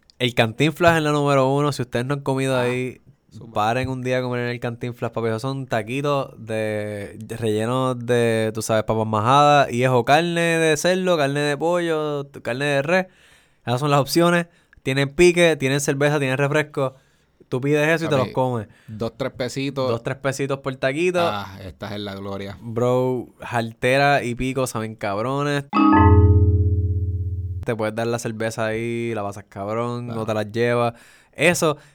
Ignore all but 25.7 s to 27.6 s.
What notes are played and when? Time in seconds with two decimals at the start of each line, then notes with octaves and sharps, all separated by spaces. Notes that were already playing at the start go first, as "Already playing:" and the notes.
25.73 G#3 C#4 D#4
25.93 F2 G#2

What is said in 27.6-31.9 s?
Te puedes dar la cerveza ahí, la pasas cabrón, no te las llevas. Eso.